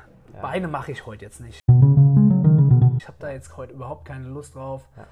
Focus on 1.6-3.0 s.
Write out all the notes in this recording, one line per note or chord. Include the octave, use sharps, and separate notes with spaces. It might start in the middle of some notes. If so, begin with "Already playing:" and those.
B2
C#3
C#3
G#3
F#3
D#3
C#3
B2
B2